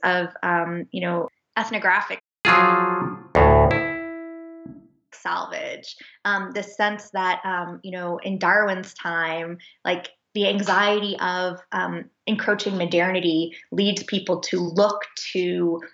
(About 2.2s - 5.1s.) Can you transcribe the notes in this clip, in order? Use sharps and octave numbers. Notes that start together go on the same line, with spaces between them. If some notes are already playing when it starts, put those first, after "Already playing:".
F3 F#3 F4 G#4
D2 A2
E4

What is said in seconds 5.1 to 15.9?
salvage. Um, the sense that, um, you know, in Darwin's time, like the anxiety of um, encroaching modernity leads people to look to